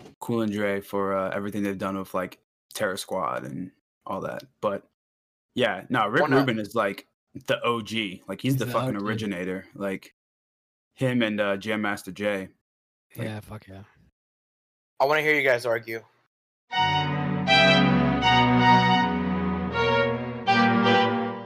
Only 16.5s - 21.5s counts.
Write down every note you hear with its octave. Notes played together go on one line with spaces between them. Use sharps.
F#2 D3 F#3 B3 F#5 A#5
C#2 C#3 F#3 B3 E5 G5
B2 F#3 B3 F#5 A#5
F#5 A#5
E2 C#3 F#3 B3
B2 A#3 A#4 C#5
A#2 G3 A#3 G4 B4
G4 B4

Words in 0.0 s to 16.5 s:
Cool and Dre for uh, everything they've done with like Terror Squad and all that. But yeah, no, Rick Rubin is like the OG. Like he's, He's the, the fucking OG. originator. Like him and uh, Jam Master Jay. yeah, fuck yeah. I want to hear you guys argue.